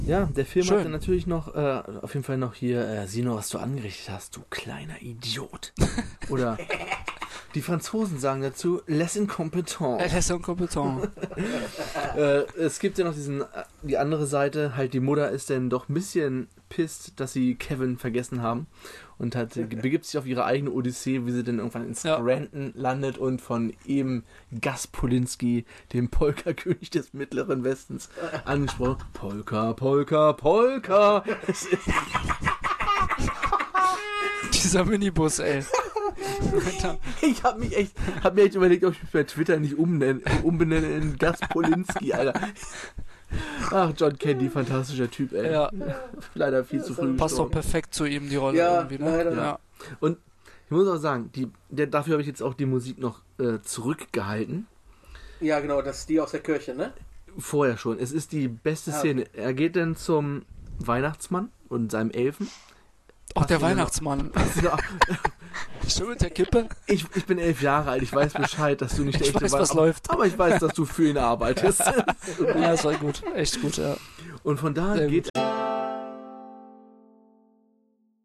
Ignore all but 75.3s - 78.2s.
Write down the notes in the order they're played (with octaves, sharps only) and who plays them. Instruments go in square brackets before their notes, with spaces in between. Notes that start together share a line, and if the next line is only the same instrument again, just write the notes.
[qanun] A3 C4 G4 E5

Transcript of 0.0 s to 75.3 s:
Ja, der Film Schön. hatte natürlich noch, äh, auf jeden Fall noch hier, äh, nur, was du angerichtet hast, du kleiner Idiot. Oder die Franzosen sagen dazu, les incompetent. Er ist inkompetent. Äh, es gibt ja noch diesen, äh, die andere Seite, halt die Mutter ist dann doch ein bisschen pisst, dass sie Kevin vergessen haben und hat, begibt sich auf ihre eigene Odyssee, wie sie dann irgendwann in Ja. Scranton landet und von eben Gas Polinski, dem Polka-König des Mittleren Westens, angesprochen. Polka, Polka, Polka. Es ist, Dieser Minibus, ey. Ich habe mich echt, hab mir echt überlegt, ob ich mich bei Twitter nicht umnenne, umbenenne in Gas Polinski, Alter. Ach, John Candy, fantastischer Typ, ey. Ja, Leider viel zu früh passt doch gestorben. perfekt zu ihm, die Rolle Ja, irgendwie, ne? leider. Ja. Ich muss auch sagen, die, der, dafür habe ich jetzt auch die Musik noch äh, zurückgehalten. ja, genau, das ist die aus der Kirche, ne? Vorher schon. Es ist die beste Ah, Szene. Er geht dann zum Weihnachtsmann und seinem Elfen. Auch der dir Weihnachtsmann. Ja, Schon mit der Kippe? ich, ich bin elf Jahre alt, ich weiß Bescheid, dass du nicht der Ich echte weiß, was Weihnachts- läuft. Aber ich weiß, dass du für ihn arbeitest. Ja, das war gut. Echt gut, ja. Und von da Sehr geht gut.